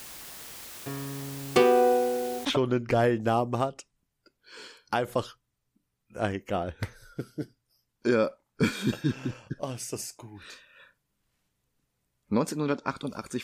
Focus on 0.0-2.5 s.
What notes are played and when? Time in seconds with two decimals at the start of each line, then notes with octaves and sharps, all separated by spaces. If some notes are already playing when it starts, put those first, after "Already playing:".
0.86 C#3
1.56 B3 F#4 G4 B4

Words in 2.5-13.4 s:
schon einen geilen Namen hat, einfach, na egal. Ja. Oh, ist das gut. 1988